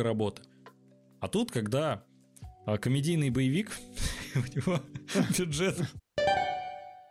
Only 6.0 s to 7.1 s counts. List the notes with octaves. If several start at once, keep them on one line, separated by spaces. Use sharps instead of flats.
D5
G5
F#5